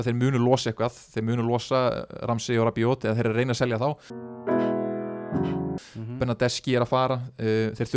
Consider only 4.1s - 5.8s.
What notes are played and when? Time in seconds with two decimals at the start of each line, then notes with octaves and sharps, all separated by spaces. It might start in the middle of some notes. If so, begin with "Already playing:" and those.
Already playing: B2 A#3
4.47 B2 G#3 B3 E4
5.32 E2 C#3 F#3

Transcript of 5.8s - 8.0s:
Mhm. Benadeski